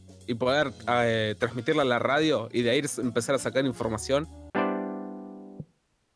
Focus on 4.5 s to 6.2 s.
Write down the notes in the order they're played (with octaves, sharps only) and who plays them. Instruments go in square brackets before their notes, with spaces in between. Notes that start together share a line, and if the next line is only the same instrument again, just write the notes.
[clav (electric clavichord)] G3 B3 D4 E4 C5 D5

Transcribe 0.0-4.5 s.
y poder eh, transmitirla a la radio y de ahí empezar a sacar información